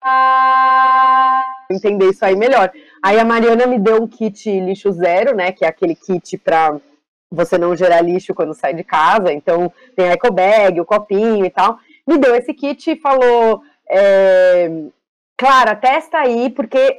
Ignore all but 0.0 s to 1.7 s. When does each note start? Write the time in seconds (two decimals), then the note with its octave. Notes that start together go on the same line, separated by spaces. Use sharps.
0.05 G5 C6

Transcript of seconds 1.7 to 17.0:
entender isso aí melhor. Aí a Mariana me deu um kit lixo zero, né? Que é aquele kit para você não gerar lixo quando sai de casa. Então, tem a eco bag, o copinho e tal. Me deu esse kit e falou. É, Clara, testa aí, porque